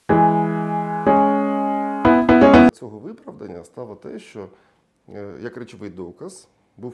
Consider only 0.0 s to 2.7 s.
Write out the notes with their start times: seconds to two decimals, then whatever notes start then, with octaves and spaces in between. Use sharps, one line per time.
0.09 E3 G#3
1.06 G#3 C#4
2.05 B3 E4
2.29 B3 E4
2.41 G#3 C#4
2.53 B3 E4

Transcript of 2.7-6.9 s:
цього виправдання стало те, що е, як речовий доказ був